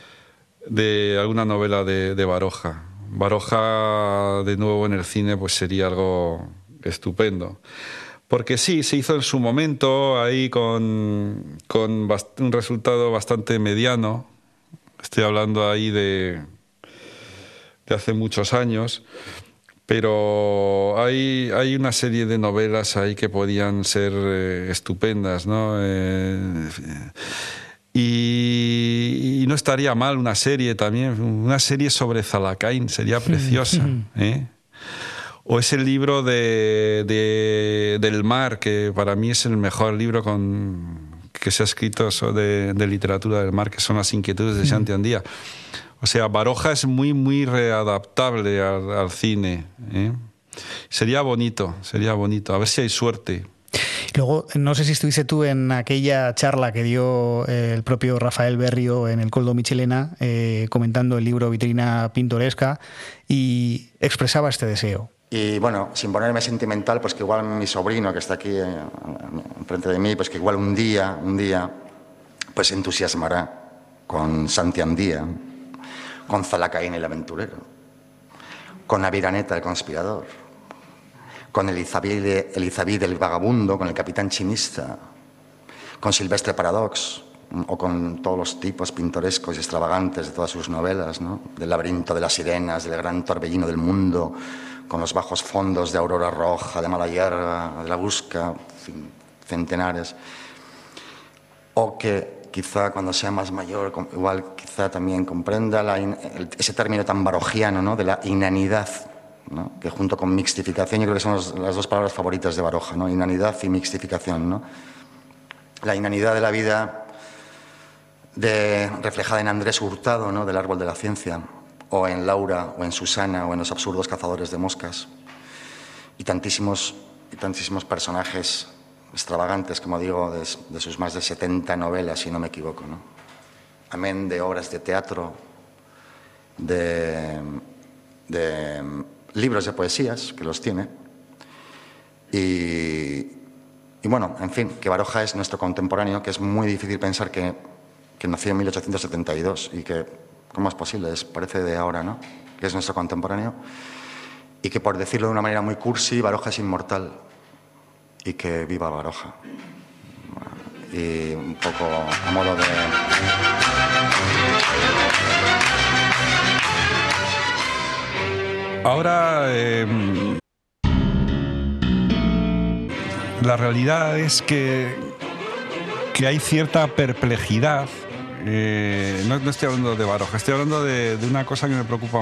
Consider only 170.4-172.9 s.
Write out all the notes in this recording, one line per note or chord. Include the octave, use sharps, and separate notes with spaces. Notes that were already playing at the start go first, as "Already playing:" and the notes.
D1 C2
C#2
B1
A#1 A3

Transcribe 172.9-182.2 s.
la realidad es que, que hay cierta perplejidad. Eh, no, no, estoy hablando de Baroja, estoy hablando de, una cosa que me preocupa